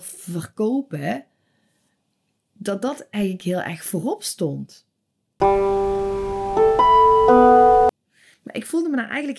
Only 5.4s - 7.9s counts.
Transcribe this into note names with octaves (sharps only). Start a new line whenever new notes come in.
G3
A4
B5
B3